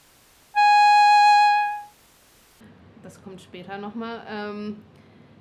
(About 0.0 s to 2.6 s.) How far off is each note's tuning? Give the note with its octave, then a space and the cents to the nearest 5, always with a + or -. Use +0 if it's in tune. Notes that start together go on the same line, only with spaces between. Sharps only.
G#5 +0